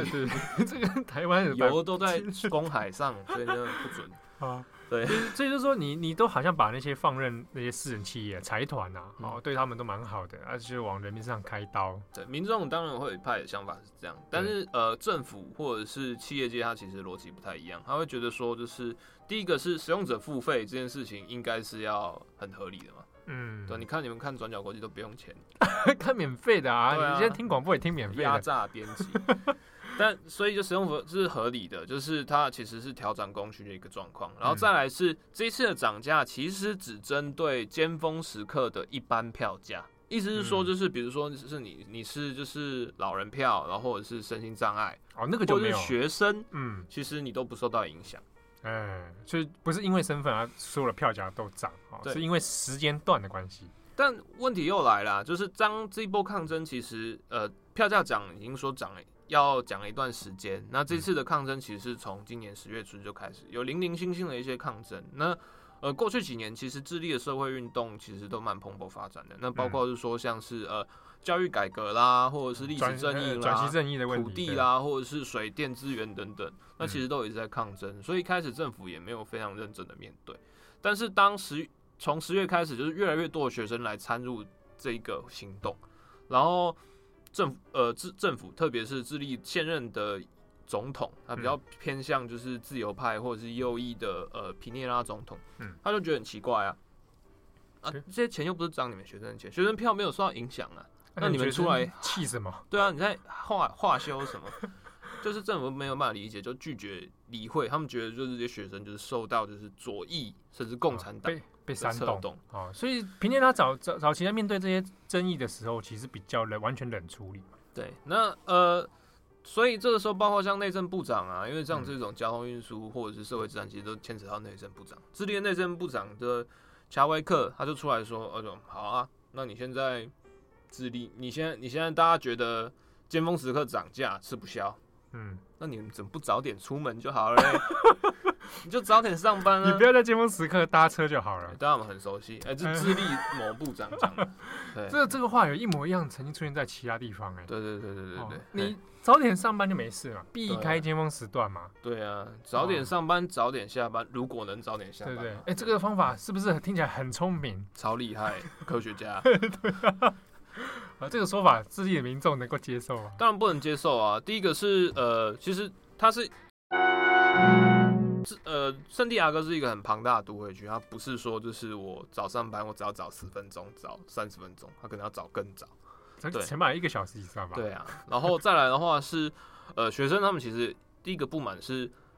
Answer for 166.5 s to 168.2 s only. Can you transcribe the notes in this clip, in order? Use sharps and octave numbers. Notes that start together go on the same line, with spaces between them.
F#2 F4 F#5
B2 F#3 G#3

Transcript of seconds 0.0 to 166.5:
对，这个台湾油都在公海上，所以呢不准啊。对，所以就是说你，你你都好像把那些放任那些私人企业、财团呐，哦，对他们都蛮好的，而且往人民身上开刀。对，民众当然会有一派的想法是这样，但是呃，政府或者是企业界，它其实逻辑不太一样，他会觉得说，就是第一个是使用者付费这件事情应该是要很合理的嘛。嗯，对，你看你们看转角国际都不用钱，看免费的啊，啊。你现在听广播也听免费， 压榨编辑。但所以就使用服是合理的，就是它其实是调整供需的一个状况。然后再来是这一次的涨价，其实只针对尖峰时刻的一般票价。意思是说，就是比如说是你你是就是老人票，然后或者是身心障碍哦，那个就没有学生，嗯，其实你都不受到影响。哎，所以不是因为身份而所有的票价都涨，哦，是因为时间段的关系。但问题又来了，就是当这一波抗争，其实呃票价涨已经说涨了，要讲一段时间。那这次的抗争其实是从今年十月初就开始有零零星星的一些抗争。那呃，过去几年其实智利的社会运动其实都蛮蓬勃发展的。那包括是说像是呃教育改革啦，或者是历史正义啦、转型正义的问题、土地啦，或者是水电资源等等，那其实都一直在抗争。所以一开始政府也没有非常认真的面对。但是当时从十月开始，就是越来越多的学生来参入这一个行动，然后政府呃政政府，特别是智利现任的。总统他比较偏向就是自由派或者是右翼的呃皮涅拉总统，嗯，他就觉得很奇怪啊，啊这些钱又不是涨你们学生的钱，学生票没有受到影响啊，那你们出来气什么？对啊，你在化化修什么？就是政府没有办法理解，就拒绝理会，他们觉得就是这些学生就是受到就是左翼甚至共产党被被煽动啊，所以皮涅拉早早早期在面对这些争议的时候，其实比较冷，完全冷处理嘛。对，那呃。所以这个时候，包括像内政部长啊，因为像这种交通运输或者是社会治安，其实都牵扯到内政部长。智利的内政部长的乔维克他就出来说：“呃，好啊，那你现在智利，你现在你现在大家觉得尖峰时刻涨价吃不消，嗯，那你们怎么不早点出门就好了嘞？”你就早点上班啊！你不要在尖峰时刻搭车就好了。当然我们很熟悉，哎、欸，这智利某部长讲的。对，这这个话有一模一样，曾经出现在其他地方、欸。哎，对对对对对对、哦，你早点上班就没事了，避开尖峰时段嘛。对啊，早点上班，早点下班，如果能早点下班，对对。哎、欸，这个方法是不是听起来很聪明？超厉害，科学家。对啊，啊， 这个说法，自己的民众能够接受吗？当然不能接受啊。第一个是呃，其实。它是